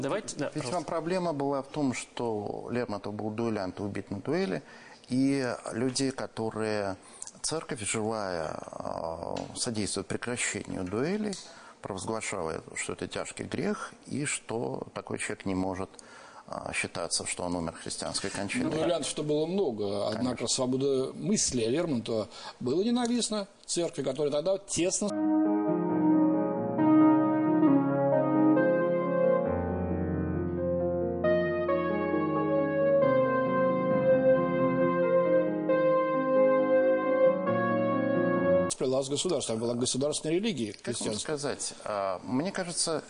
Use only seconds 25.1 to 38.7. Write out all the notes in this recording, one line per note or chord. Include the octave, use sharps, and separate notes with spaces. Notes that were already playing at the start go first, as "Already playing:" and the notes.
Already playing: G#2 D#4
G#2
G#3
F3
C2
C#4
G#3
A#2
C#3 D#4
C#3
G#3
F3
D#4
C#3 C#4
C#3
C4 D#4
G#3
F3 C5
F3
C#4
A#3
F2
F#3
D#3
C3
F3
C5
F4
A#3
F3 D#5
F3
D#4 C#5
G#3
D#3
G#4
C#4
A#3
C3 C5
A#3
F#3
D#3
C#2
C4
F3
C3
F3
A#4
D#4
G#3
D#3 C5
D#3
C4
G#3
G#2
F#4
C#4
F#3
A#2 C#5
D#4
C4
F3
F#2